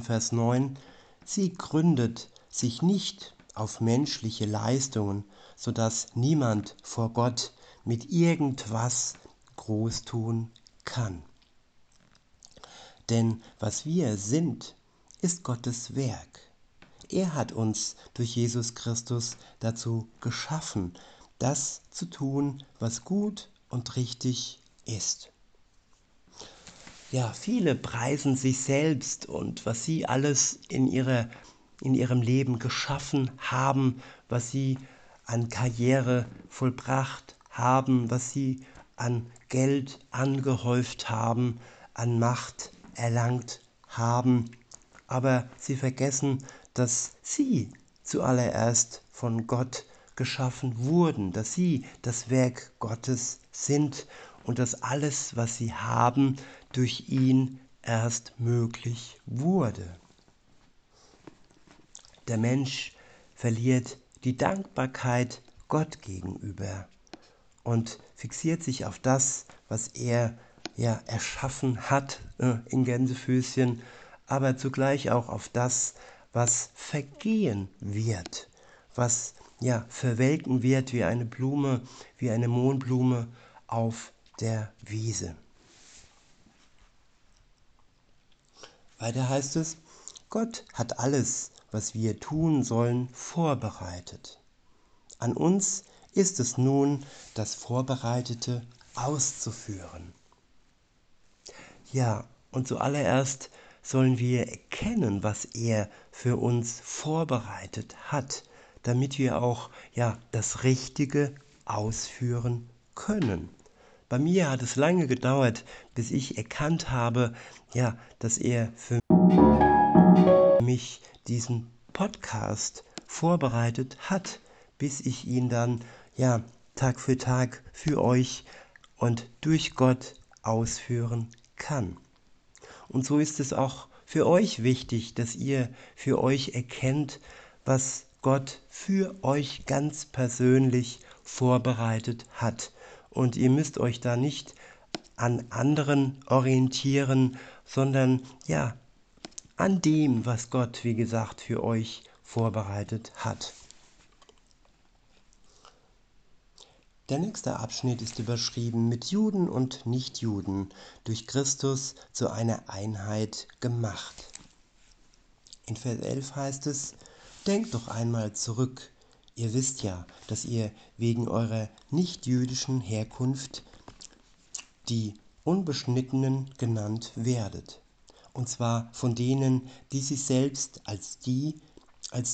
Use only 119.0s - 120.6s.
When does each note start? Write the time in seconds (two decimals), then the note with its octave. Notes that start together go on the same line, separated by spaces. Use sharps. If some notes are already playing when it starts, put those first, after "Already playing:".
119.10 B1
119.38 D2
119.61 G#5
119.95 B1
120.27 C#5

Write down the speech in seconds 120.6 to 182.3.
mich diesen Podcast vorbereitet hat, bis ich ihn dann ja Tag für Tag für euch und durch Gott ausführen kann. Und so ist es auch für euch wichtig, dass ihr für euch erkennt, was Gott für euch ganz persönlich vorbereitet hat. Und ihr müsst euch da nicht an anderen orientieren, sondern ja, an dem, was Gott, wie gesagt, für euch vorbereitet hat. Der nächste Abschnitt ist überschrieben mit Juden und Nichtjuden durch Christus zu einer Einheit gemacht. In Vers 11 heißt es, Denkt doch einmal zurück, ihr wisst ja, dass ihr wegen eurer nichtjüdischen Herkunft die Unbeschnittenen genannt werdet, und zwar von denen, die sich selbst als die, als